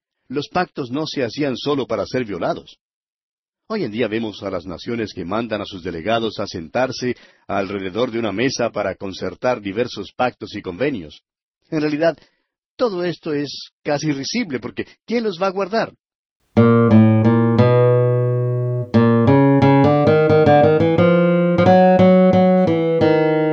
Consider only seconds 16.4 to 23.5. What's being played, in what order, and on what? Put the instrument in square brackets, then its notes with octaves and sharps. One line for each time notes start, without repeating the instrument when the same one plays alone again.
[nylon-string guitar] A#2
A2
A#2
B2
A#2
C#3
C#3
D3
D#3
D#3
D3
D#3
E3
F3
F3
F#3
F#3
F#3
E3
D#3